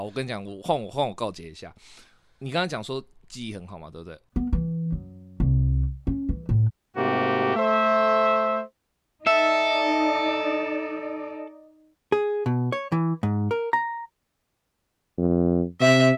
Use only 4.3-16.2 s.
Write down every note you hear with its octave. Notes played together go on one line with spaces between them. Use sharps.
B3
E3
F#2
C2
C#4
E3
A2
G#2 C3 A3 A#3 F#4 G4
A3 C5 E5
D#4 A4 D5 E5
G#4
B2
C#5
E3
G#2
A#4
A#5
F2
C3 E5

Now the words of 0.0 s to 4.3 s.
我跟你讲，我换我换我告诫一下，你刚刚讲说记忆很好嘛，对不对？